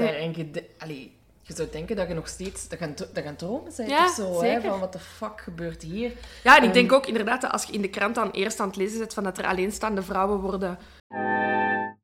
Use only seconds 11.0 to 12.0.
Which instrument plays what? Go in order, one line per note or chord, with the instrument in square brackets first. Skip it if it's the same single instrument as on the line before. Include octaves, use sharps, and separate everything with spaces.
[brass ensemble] F#1 G#2 B2 D#5 G5 A5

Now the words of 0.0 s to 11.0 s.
daar. En je, allee, je zou denken dat je nog steeds... Dat gaan, dat gaan dromen zijn Ja, of zo. Hè? Van, wat de fuck gebeurt hier? Ja, en ik Ehm, denk ook inderdaad dat als je in de krant dan eerst aan het lezen zit van dat er alleenstaande vrouwen worden...